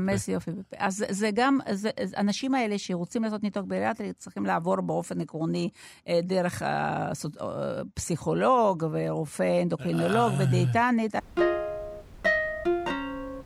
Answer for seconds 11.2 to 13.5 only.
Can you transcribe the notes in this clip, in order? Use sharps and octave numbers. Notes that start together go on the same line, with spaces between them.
F4 G#4 D#5
D#5 E5
F4
C#4 D4 C5 A#5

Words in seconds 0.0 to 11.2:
נמס יופי בפה. אז זה גם, זה, אנשים האלה שרוצים לעשות ניתוח בריאטרי צריכים לעבור באופן עקרוני אה, דרך הפסיכולוג ורופא אנדוקרינולוג אה, ודיאטנית.